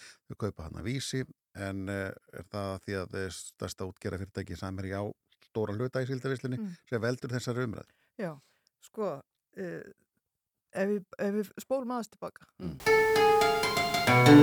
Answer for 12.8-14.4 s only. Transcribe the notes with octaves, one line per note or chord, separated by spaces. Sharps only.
A4
G#4
F5
C6
F5
F5
B2
D3